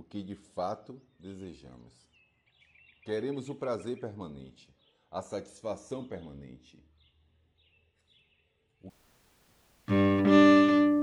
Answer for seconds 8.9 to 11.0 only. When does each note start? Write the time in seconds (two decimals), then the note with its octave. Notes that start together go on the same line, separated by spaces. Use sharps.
9.88 G2
10.29 D4